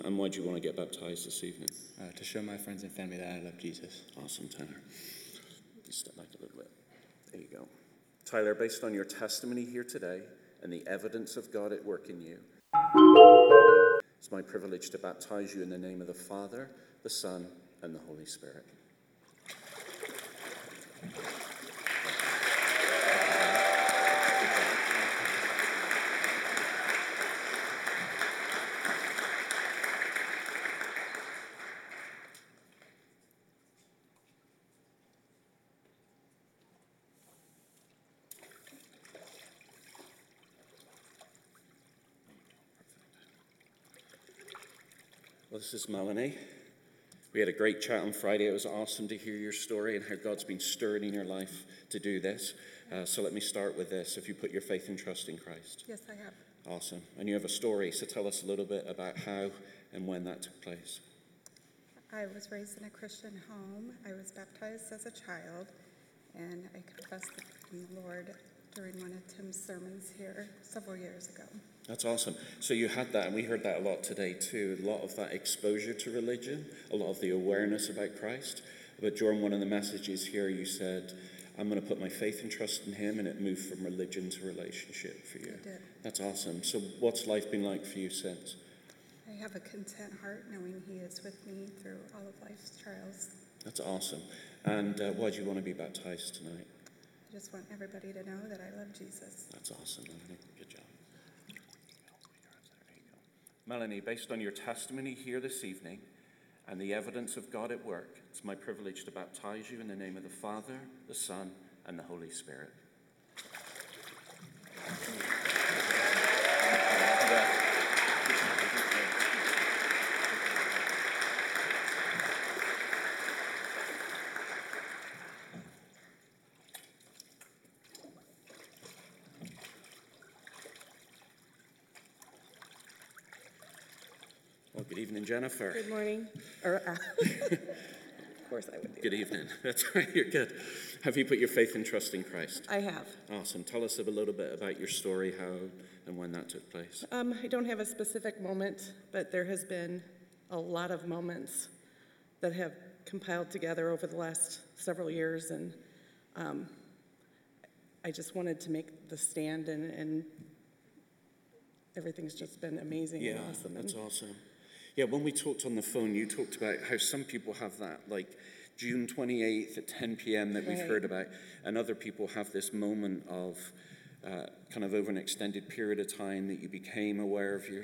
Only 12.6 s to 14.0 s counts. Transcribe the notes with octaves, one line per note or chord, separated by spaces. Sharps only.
G#5 E6
D#4 F#4 C6 E6 G7
G4 A4 B4 F5 F7 G7
A4 A#4 C#5 C6 G6
F#6